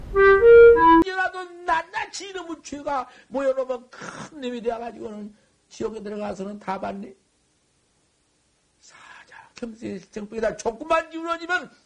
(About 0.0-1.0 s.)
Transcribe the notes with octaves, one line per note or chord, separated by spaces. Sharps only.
G4
A#4
E4